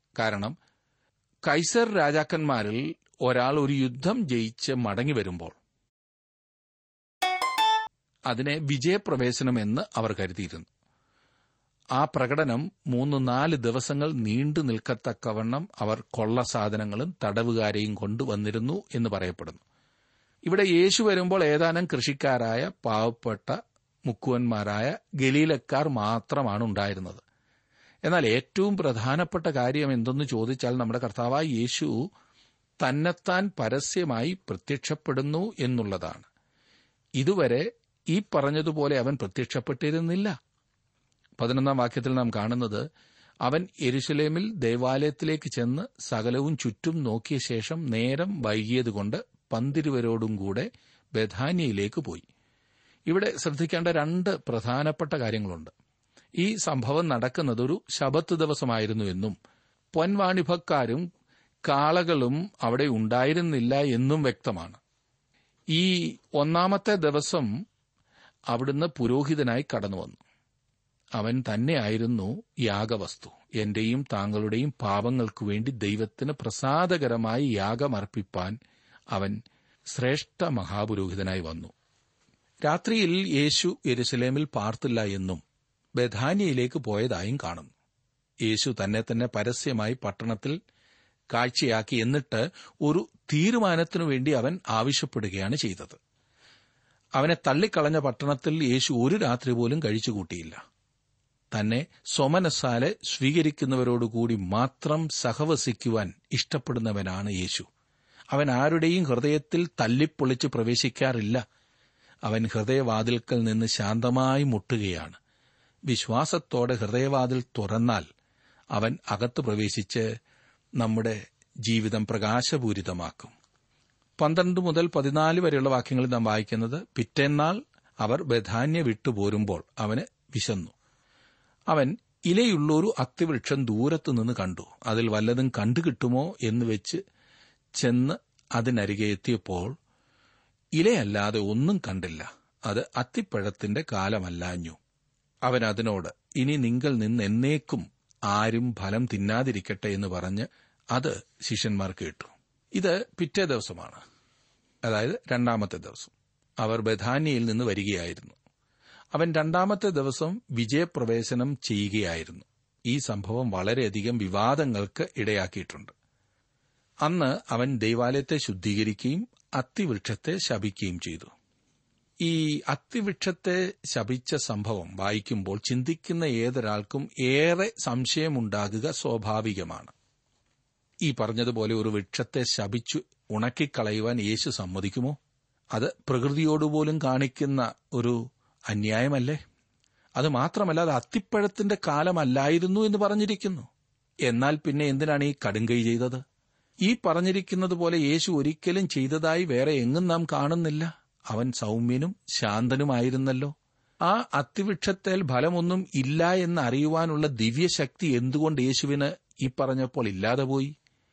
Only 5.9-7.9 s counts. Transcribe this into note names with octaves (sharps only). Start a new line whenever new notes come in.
F#4
C6
A4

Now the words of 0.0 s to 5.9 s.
കാരണം കൈസർ രാജാക്കന്മാരിൽ ഒരാൾ ഒരു യുദ്ധം ജയിച്ച് മടങ്ങി വരുമ്പോൾ